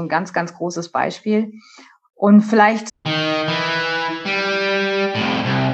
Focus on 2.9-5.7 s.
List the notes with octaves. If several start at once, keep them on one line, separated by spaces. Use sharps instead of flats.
D#3
E3
G3
F2 A2
C2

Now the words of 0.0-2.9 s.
du ein ganz, ganz großes Beispiel. Und vielleicht